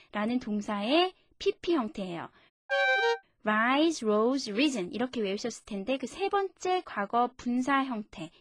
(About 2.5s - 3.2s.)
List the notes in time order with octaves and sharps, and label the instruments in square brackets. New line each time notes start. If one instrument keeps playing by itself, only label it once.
[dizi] C#5 [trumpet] G5
[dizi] C5
G#4
A#4